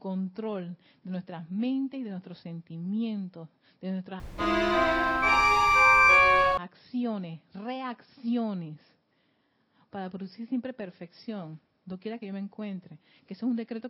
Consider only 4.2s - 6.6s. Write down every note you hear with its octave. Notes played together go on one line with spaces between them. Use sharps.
G#3 E4 F4
C4
G#4 A#5 D6
C5
F#4 C#5